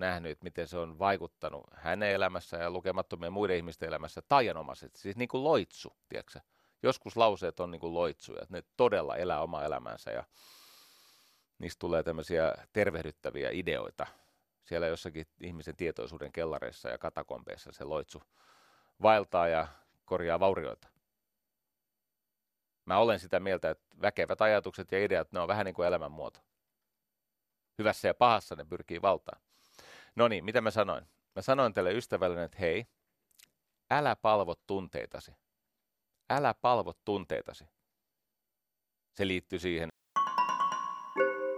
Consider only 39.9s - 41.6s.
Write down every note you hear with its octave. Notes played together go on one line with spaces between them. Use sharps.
C#6
C6
B5
C6
C#6
C6
D#4 G4 C5